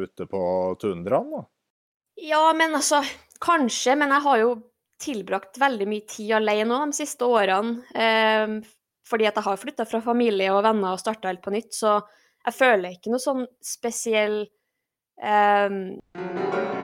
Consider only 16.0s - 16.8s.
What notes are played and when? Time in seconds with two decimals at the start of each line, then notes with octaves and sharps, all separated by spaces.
16.15 F3 F#3
16.36 B2 D#3 G3 C4 F#4 G#4
16.52 A3 F#4 G4 A#4 C#5 F5
16.69 F#2 B2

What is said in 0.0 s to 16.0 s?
ute på tundraen? da? Ja, men altså Kanskje, men jeg har jo tilbrakt veldig mye tid alene de siste årene. Eh, fordi at jeg har flytta fra familie og venner og starta helt på nytt. Så jeg føler ikke noe sånn spesiell eh,